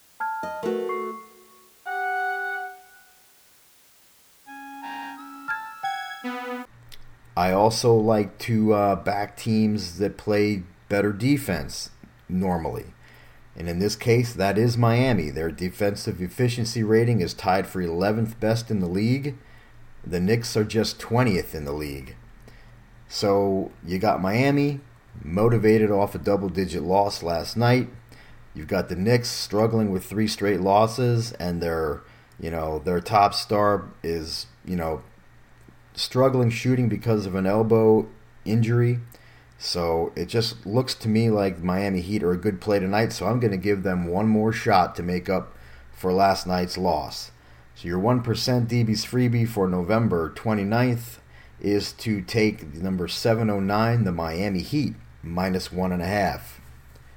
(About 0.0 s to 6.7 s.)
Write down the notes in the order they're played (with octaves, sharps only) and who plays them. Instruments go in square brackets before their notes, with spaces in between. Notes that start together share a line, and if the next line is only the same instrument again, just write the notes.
[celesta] A5 F6 G#6
[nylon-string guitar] D#5
[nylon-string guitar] A3 F#4 [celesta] A#4 B4
[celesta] C#6 C7
[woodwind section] G4 F#5
[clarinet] C#4 [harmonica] G#5
[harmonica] G5 G#5 A#5
[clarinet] C#4 [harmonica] E6
[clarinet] A5 [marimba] F6 G#6
[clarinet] F#5 [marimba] G5 [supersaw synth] G#6
[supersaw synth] B3 [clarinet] C4